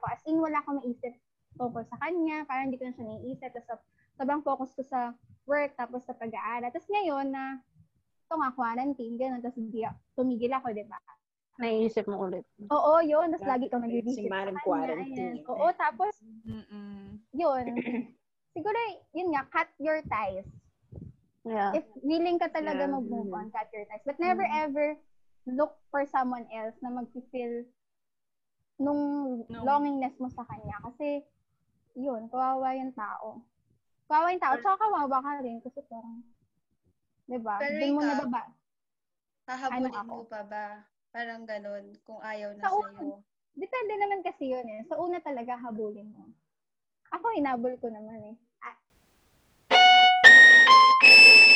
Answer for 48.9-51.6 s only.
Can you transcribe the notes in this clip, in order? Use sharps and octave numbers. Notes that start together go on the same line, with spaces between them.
F#5
A#6
C6
E7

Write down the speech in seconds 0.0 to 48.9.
As in, wala akong maisip tungkol sa kanya. Parang hindi ko na siya naiisip. Tapos, sobrang focus ko sa work, tapos sa pag-aaral. Tapos ngayon na, ito nga, quarantine, gano'n. Tapos hindi, tumigil ako, di ba? Naiisip mo ulit. Oo, yun. Tapos lagi kang Si Maring sa kanya. quarantine. ayan. Oo, tapos, Mm-mm. yun. Siguro, yun nga, cut your ties. Yeah. If willing ka talaga Yeah. mag-move on, cut your ties. But never ever look for someone else na mag-feel nung No. longingness mo sa kanya. Kasi, yun, kawawa yung tao. Kawawa yung tao. Tsaka kawawa ka rin kasi parang, di ba? Pero Doon mo ikaw, nababa. Hahabulin Ano ako? mo pa ba? Parang ganun, kung ayaw na Sa una, sa'yo. Depende naman kasi yun eh. Sa una talaga habulin mo. Ako, inabol ko naman eh. A-